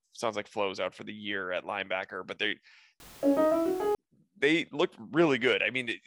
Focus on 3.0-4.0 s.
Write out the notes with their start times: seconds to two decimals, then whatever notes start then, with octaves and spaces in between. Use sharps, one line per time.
3.23 C#4
3.37 D#4
3.51 E4
3.65 F#4
3.80 G#4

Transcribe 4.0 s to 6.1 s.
they looked really good. I mean,